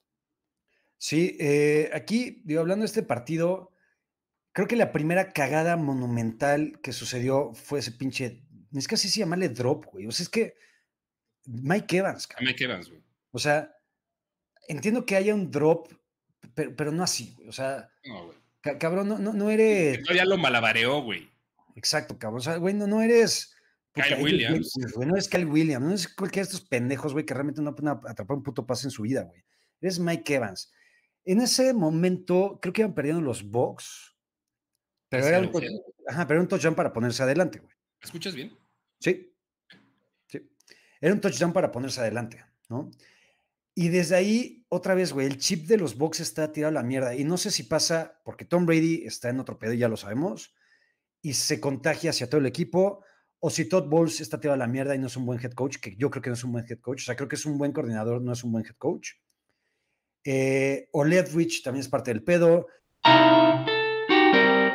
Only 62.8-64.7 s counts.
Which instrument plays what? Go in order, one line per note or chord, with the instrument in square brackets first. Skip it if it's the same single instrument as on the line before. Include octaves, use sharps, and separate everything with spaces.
[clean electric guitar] C3 D#4 E4 F5 A#5
A4
D#4 F#4 G4
G3 C4 A#4